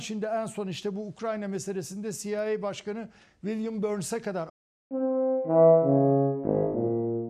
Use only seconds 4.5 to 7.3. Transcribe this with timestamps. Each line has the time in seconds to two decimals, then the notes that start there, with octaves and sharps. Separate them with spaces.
4.92 C4
5.46 E3
5.83 C#3
6.44 G#1
6.73 A#2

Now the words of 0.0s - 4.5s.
şimdi en son işte bu Ukrayna meselesinde CIA Başkanı William Burns'e kadar